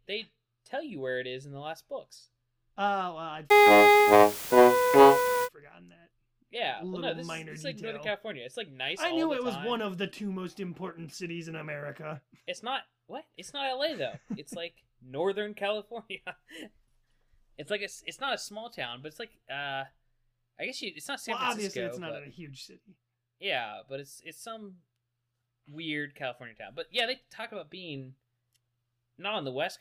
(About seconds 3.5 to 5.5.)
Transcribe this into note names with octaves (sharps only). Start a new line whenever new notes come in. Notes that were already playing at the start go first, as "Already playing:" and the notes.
Already playing: G#4
G#2
G#2
B2 B4
C#3